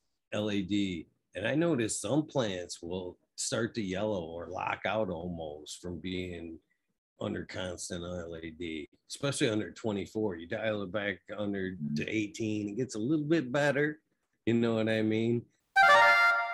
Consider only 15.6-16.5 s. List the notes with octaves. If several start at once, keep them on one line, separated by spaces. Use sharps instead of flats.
G5
F5
D5
A#5
F5